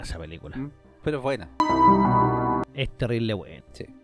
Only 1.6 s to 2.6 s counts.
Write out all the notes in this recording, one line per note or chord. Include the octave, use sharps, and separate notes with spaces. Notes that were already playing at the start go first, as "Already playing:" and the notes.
Already playing: D#4 B5
C2
G3
B2
D#4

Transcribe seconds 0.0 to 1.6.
esa película. Mm. pero es buena.